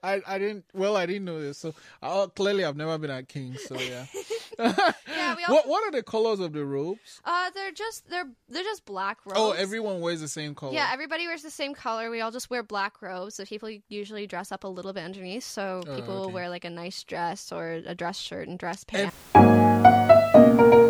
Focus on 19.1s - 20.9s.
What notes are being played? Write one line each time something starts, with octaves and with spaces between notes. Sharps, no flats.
G#2 F#3 A#3 G#5
F#5
E5
C#2 B2 A#3 D#5
A#4
A#4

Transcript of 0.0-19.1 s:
I I didn't well I didn't know this. So uh, clearly I've never been at King. So yeah. Yeah, we all. what what are the colors of the robes? Uh, they're just they're they're just black robes. Oh, everyone wears the same color. Yeah, everybody wears the same color. We all just wear black robes. So people usually dress up a little bit underneath. So people will Oh, okay. wear like a nice dress or a dress shirt and dress pants.